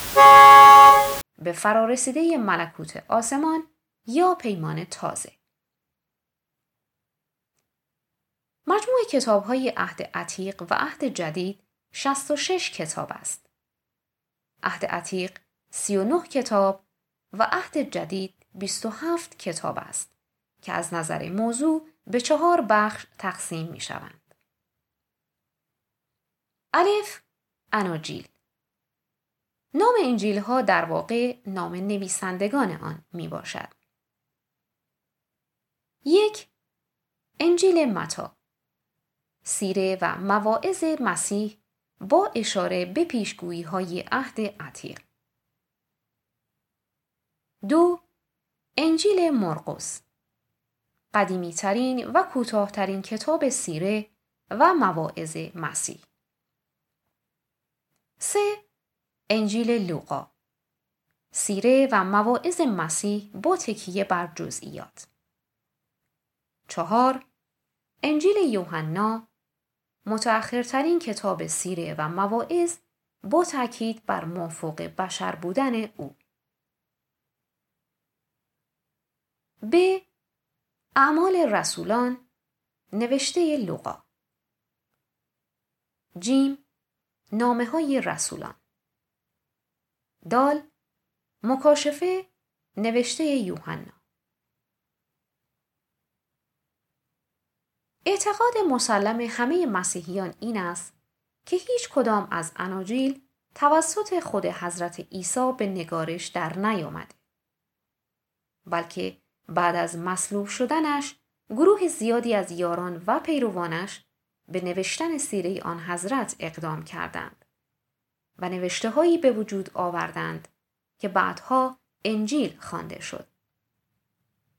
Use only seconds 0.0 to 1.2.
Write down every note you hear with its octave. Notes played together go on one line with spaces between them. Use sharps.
G#4 C#5